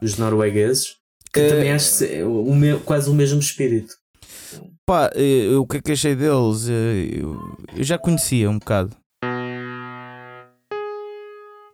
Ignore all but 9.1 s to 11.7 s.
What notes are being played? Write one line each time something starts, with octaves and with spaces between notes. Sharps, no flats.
B2
G#4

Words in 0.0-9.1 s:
dos noruegueses, que uh... também acho o me, quase o mesmo espírito. Pá, o que é que achei deles? Eu, eu já conhecia um bocado.